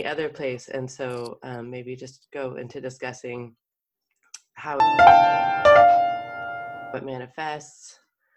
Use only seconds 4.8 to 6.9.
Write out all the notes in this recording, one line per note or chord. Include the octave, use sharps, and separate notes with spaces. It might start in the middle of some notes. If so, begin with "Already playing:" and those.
Already playing: A5
F5
G5
D5
F5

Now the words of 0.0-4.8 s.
other place. And so um, maybe just go into discussing how